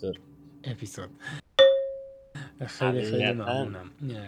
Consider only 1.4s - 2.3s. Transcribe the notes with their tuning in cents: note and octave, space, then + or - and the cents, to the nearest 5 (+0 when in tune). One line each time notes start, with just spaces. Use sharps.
C#5 -40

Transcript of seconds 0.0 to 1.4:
اپیزود.